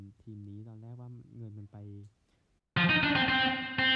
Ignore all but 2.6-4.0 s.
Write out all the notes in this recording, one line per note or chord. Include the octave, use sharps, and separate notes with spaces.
F3
D#4
D4
C4
C4
C4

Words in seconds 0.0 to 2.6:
ทีมนี้ตอนแรกว่าเงินมันไป